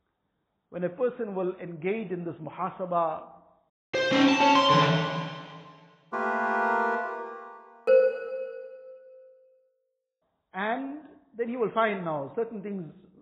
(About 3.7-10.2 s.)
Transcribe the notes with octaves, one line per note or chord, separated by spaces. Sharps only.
C5
C#4 C5
A5
C#4 C#5
C6
D3 E3
A3 A#3 F4 G4 A#4 B4
A#4 C5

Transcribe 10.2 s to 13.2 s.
And then he will find now certain things,